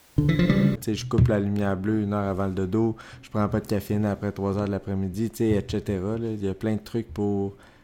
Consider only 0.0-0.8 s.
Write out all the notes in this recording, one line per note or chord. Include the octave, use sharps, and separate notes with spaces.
D3
E3
F3
C#3 G3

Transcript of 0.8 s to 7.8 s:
Tu sais, je coupe la lumière bleue une heure avant le dodo, je prends pas de caféine après 3 heures de l'après-midi, tu sais, etc. Il y a plein de trucs pour